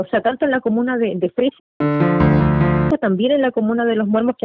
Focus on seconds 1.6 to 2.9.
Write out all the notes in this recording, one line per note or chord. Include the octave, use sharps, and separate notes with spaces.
D3
F3
D2
D2
F3